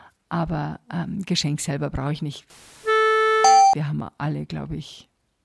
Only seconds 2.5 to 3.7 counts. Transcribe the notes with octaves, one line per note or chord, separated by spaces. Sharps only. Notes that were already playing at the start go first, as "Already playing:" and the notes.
A4
G5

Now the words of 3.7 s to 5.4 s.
Wir haben alle, glaube ich,